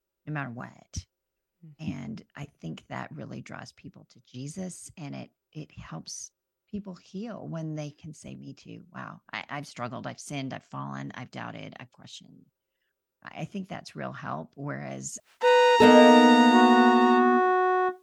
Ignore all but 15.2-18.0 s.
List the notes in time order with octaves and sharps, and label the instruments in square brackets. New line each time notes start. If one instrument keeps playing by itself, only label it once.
[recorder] B4 [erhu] A#5
[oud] A#3 D#4 A4 [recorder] B3
[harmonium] F#4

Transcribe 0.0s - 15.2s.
no matter what. Mm-hmm. and i think that really draws people to jesus and it it helps people heal when they can say, Me too. Wow, I, I've struggled, I've sinned, I've fallen, I've doubted, I've questioned. I think that's real help. Whereas